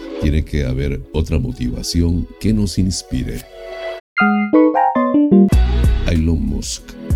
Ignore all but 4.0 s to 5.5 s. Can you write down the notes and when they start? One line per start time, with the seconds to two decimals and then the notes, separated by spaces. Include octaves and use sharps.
4.17 G#3 F#5 D#6 F6 C7
4.53 D#4 A4 B4 B5 C#6
4.74 C5 F5 G5 G#5 A#5
4.95 B3 C#5 D#5 C6 A6
5.14 D4
5.31 G3 A#3 F4